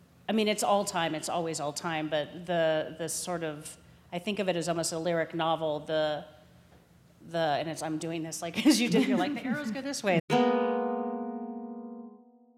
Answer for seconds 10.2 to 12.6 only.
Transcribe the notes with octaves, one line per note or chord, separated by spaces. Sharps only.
G#3 A#3 B3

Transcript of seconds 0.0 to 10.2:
I mean, it's all time. It's always all time, but the the sort of I think of it as almost a lyric novel. The the and it's I'm doing this like as you did. You're like the arrows go this way.